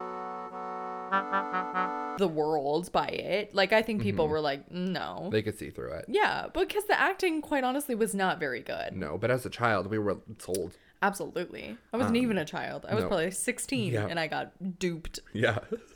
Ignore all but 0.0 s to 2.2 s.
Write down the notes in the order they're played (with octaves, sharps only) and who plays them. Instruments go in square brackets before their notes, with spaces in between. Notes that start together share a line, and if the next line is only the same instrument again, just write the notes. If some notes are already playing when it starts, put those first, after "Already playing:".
Already playing: [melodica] F#3 B3 F#4 A4
F#3 B3 F#4 A4
[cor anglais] G3 [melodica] B3 D4 A4
[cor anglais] G3
F#3
[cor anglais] F#3 [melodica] B3 D4 A4